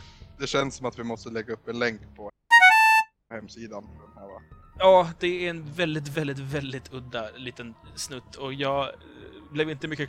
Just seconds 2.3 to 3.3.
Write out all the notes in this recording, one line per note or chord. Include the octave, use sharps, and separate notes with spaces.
A#5
F#5
A5